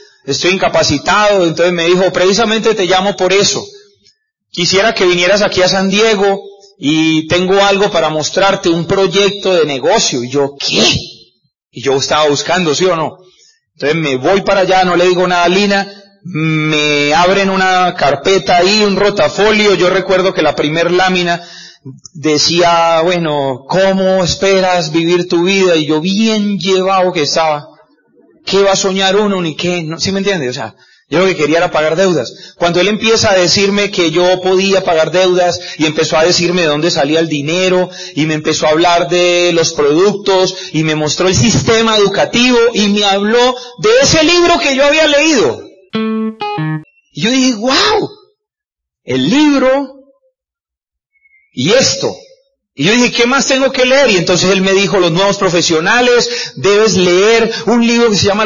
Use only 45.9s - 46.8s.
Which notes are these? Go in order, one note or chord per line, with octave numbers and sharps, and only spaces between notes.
A3
G#4
D#3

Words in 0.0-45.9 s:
estoy incapacitado. Entonces me dijo, precisamente te llamo por eso. Quisiera que vinieras aquí a San Diego y tengo algo para mostrarte, un proyecto de negocio. Y yo, ¿qué? Y yo estaba buscando, ¿sí o no? Entonces me voy para allá, no le digo nada a Lina, me abren una carpeta ahí, un rotafolio, yo recuerdo que la primer lámina decía, bueno, ¿cómo esperas vivir tu vida? Y yo bien llevado que estaba. ¿Qué va a soñar uno ni qué? No, ¿Sí me entiende? O sea, yo lo que quería era pagar deudas. Cuando él empieza a decirme que yo podía pagar deudas y empezó a decirme de dónde salía el dinero y me empezó a hablar de los productos y me mostró el sistema educativo y me habló de ese libro que yo había leído.